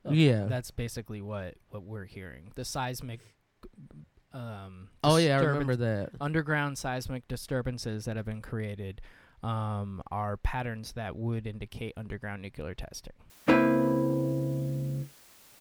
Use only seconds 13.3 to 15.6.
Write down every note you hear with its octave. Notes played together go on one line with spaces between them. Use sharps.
C#2 A#3 C4 E4 B4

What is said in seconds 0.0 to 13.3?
of- Yeah. that's basically what what we're hearing. The seismic. Um, oh yeah, I remember that. Underground seismic disturbances that have been created um, are patterns that would indicate underground nuclear testing.